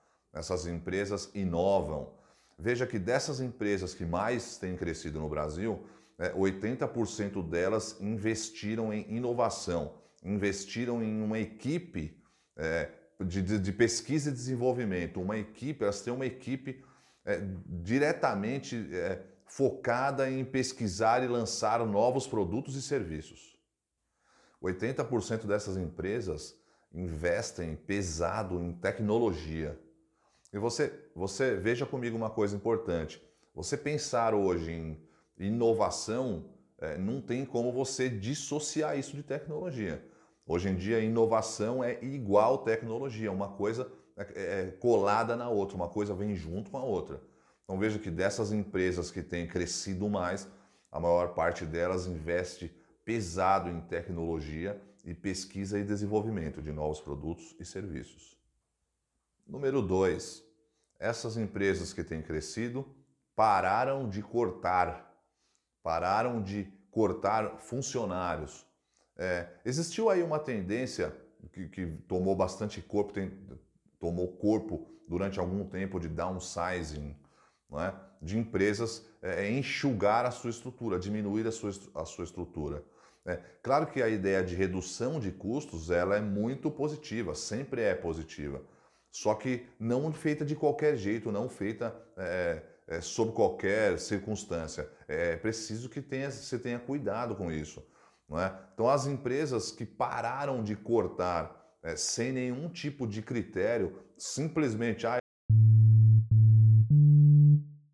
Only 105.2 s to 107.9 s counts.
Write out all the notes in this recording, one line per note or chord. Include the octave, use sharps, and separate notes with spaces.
A2
A2
D3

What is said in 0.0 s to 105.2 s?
essas empresas inovam. veja que dessas empresas que mais têm crescido no Brasil, é, 80% delas investiram em inovação, investiram em uma equipe é, de, de, de, pesquisa e desenvolvimento, uma equipe, elas têm uma equipe é, diretamente é, focada em pesquisar e lançar novos produtos e serviços. 80% dessas empresas investem pesado em tecnologia. E você, você veja comigo uma coisa importante. Você pensar hoje em inovação, é, não tem como você dissociar isso de tecnologia. Hoje em dia, inovação é igual tecnologia, uma coisa é, é colada na outra, uma coisa vem junto com a outra. Então veja que dessas empresas que têm crescido mais, a maior parte delas investe pesado em tecnologia e pesquisa e desenvolvimento de novos produtos e serviços. Número 2. Essas empresas que têm crescido pararam de cortar, pararam de cortar funcionários. É, existiu aí uma tendência que, que tomou bastante corpo, tem, tomou corpo durante algum tempo de downsizing, é? de empresas é, é, enxugar a sua estrutura, diminuir a sua, a sua estrutura. É, claro que a ideia de redução de custos ela é muito positiva, sempre é positiva. Só que não feita de qualquer jeito, não feita é, é, sob qualquer circunstância. É preciso que tenha, você tenha cuidado com isso. É? Então, as empresas que pararam de cortar é, sem nenhum tipo de critério, simplesmente, ah,